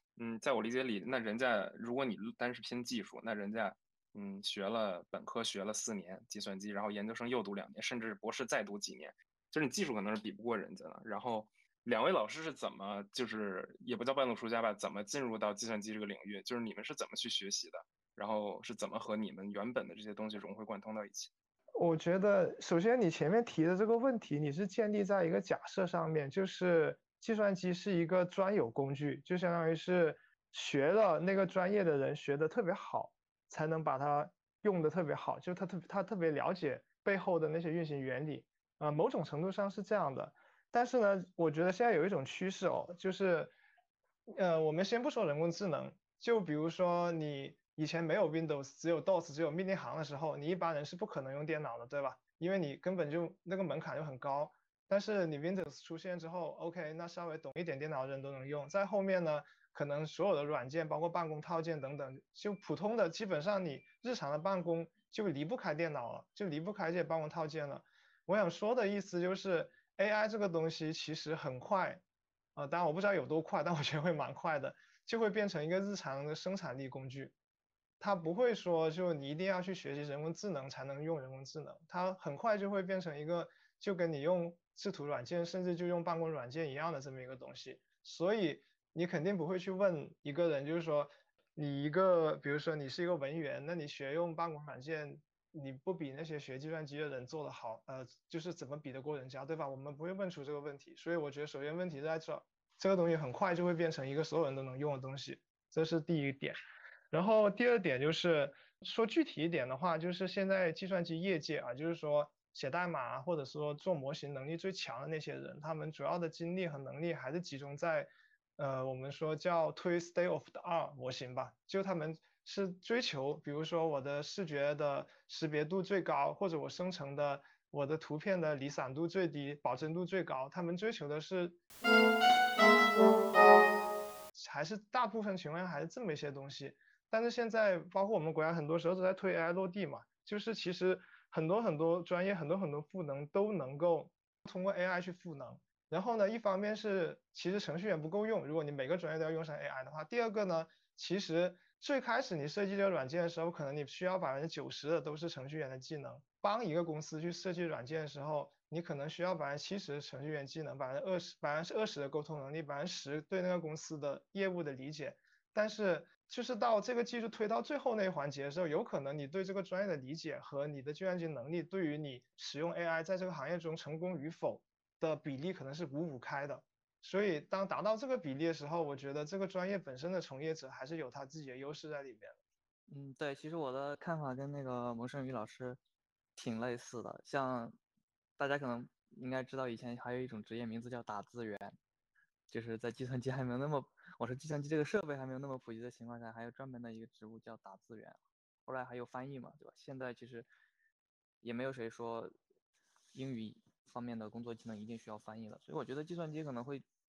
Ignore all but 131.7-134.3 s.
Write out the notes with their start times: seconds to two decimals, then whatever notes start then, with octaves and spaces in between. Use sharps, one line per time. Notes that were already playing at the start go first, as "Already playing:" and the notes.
131.84 A3 B3 F5
132.21 F#5
132.58 G#3 A#3 E5
132.96 G3 A3
133.34 F#3 G#3 D#5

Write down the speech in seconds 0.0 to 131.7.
嗯，在我理解里，那人家如果你单是拼技术，那人家。嗯，学了本科学了四年计算机，然后研究生又读两年，甚至博士再读几年，就是你技术可能是比不过人家的。然后两位老师是怎么，就是也不叫半路出家吧，怎么进入到计算机这个领域？就是你们是怎么去学习的？然后是怎么和你们原本的这些东西融会贯通到一起？我觉得，首先你前面提的这个问题，你是建立在一个假设上面，就是计算机是一个专有工具，就相当于是学了那个专业的人学的特别好。才能把它用的特别好，就是他特他特别了解背后的那些运行原理，啊，某种程度上是这样的。但是呢，我觉得现在有一种趋势哦，就是，呃，我们先不说人工智能，就比如说你以前没有 Windows，只有 DOS，只有命令行的时候，你一般人是不可能用电脑的，对吧？因为你根本就那个门槛就很高。但是你 Windows 出现之后，OK，那稍微懂一点电脑的人都能用。在后面呢？可能所有的软件，包括办公套件等等，就普通的，基本上你日常的办公就离不开电脑了，就离不开这些办公套件了。我想说的意思就是，AI 这个东西其实很快，啊，当然我不知道有多快，但我觉得会蛮快的，就会变成一个日常的生产力工具。它不会说就你一定要去学习人工智能才能用人工智能，它很快就会变成一个就跟你用制图软件，甚至就用办公软件一样的这么一个东西。所以。你肯定不会去问一个人，就是说，你一个，比如说你是一个文员，那你学用办公软件，你不比那些学计算机的人做的好，呃，就是怎么比得过人家，对吧？我们不会问出这个问题，所以我觉得首先问题在这，这个东西很快就会变成一个所有人都能用的东西，这是第一点。然后第二点就是说具体一点的话，就是现在计算机业界啊，就是说写代码或者说做模型能力最强的那些人，他们主要的精力和能力还是集中在。呃，我们说叫推 state of the art 模型吧，就他们是追求，比如说我的视觉的识别度最高，或者我生成的我的图片的离散度最低，保真度最高，他们追求的是